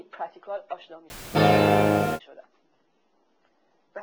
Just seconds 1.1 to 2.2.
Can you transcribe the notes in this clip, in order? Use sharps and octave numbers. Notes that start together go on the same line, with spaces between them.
D#2 G#2 F4 A4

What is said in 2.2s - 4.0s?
شدن و